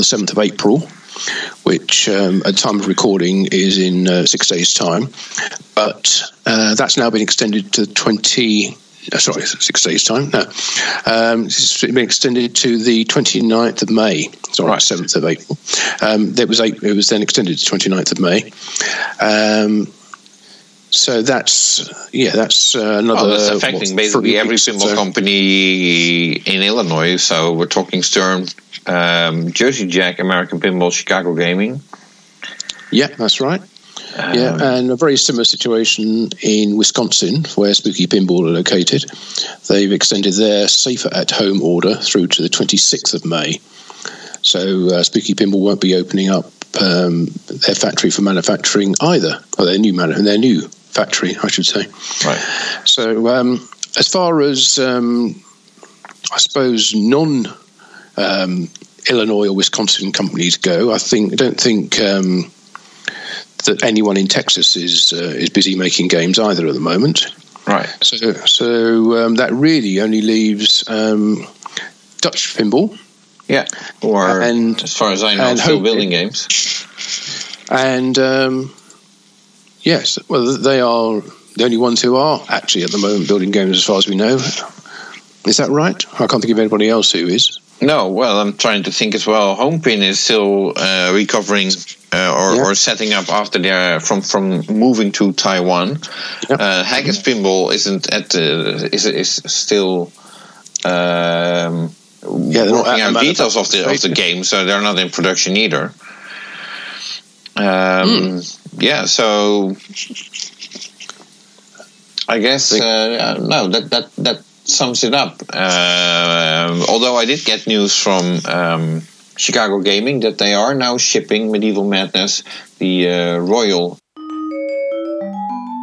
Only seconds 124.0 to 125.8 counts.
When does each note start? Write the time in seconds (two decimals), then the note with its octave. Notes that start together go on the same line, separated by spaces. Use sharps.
124.17 D#4
124.30 D#4
124.51 C#5
124.69 C#5
124.92 E4
125.05 D5
125.21 G3
125.33 G#5
125.49 B3
125.67 A5